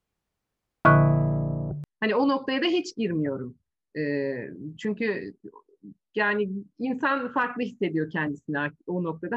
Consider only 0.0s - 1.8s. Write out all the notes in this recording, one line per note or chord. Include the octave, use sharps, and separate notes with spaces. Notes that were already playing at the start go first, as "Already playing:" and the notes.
A#1 D3 E4 D#5 C#6 F#6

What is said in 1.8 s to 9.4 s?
Hani o noktaya da hiç girmiyorum. E, çünkü yani insan farklı hissediyor kendisini o noktada.